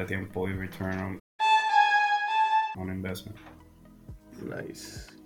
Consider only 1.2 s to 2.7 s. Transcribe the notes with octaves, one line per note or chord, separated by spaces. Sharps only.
A5
G#5
A5